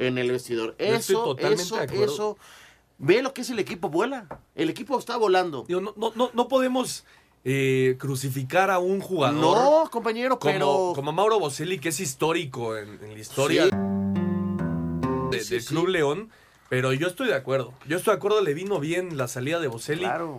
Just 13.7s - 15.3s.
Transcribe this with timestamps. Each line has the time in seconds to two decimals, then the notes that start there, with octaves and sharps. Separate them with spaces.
13.72 G2
14.16 F3
14.59 E2
15.03 C3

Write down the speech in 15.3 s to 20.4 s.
de- sí, del sí. Club León. Pero yo estoy de acuerdo. Yo estoy de acuerdo, le vino bien la salida de Boselli Claro.